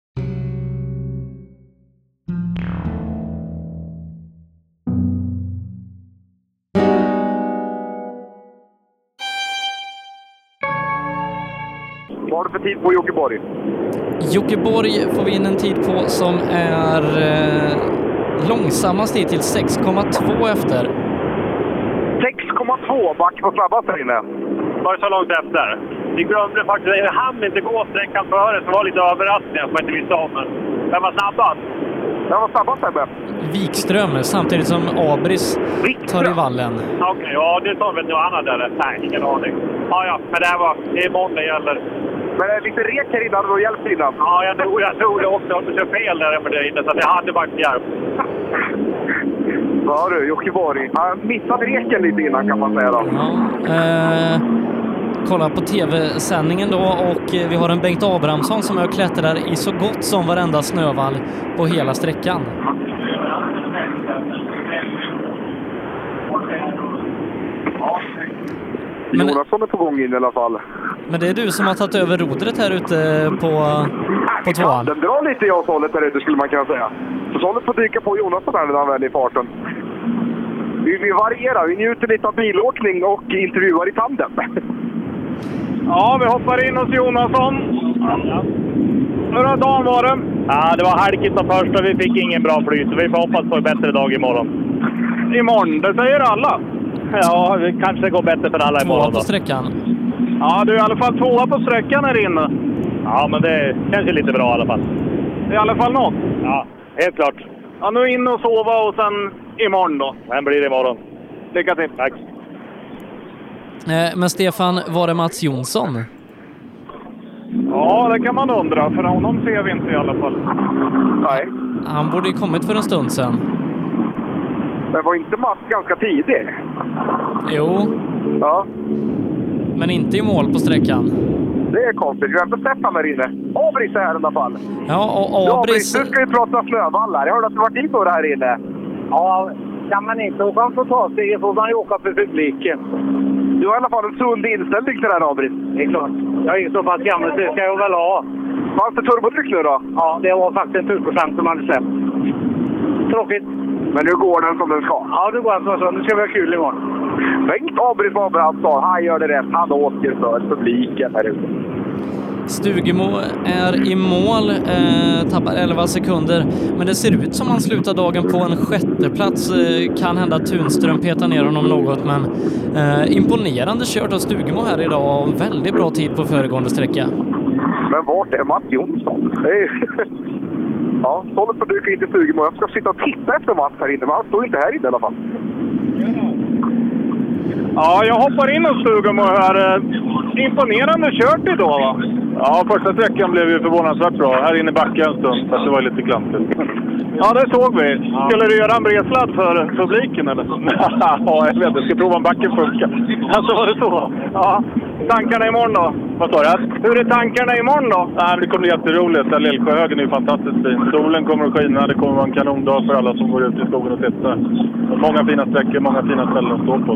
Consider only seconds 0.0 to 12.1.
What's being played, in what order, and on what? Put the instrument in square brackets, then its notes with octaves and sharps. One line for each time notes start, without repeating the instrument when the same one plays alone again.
[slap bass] C2 C3 F3 F#3
[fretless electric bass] A1 F3
[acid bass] D#1
[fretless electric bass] E2 E3 A3
[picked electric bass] F#2 A#2 F#3 B3
[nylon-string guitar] G3 G#3 B3 D#4 F#4
[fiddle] G5
[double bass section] A#1 D3 [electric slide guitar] C#5 [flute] A5